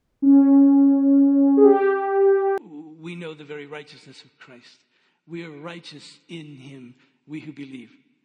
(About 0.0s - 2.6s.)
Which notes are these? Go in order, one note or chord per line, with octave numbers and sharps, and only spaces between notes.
C#4
G#4
G4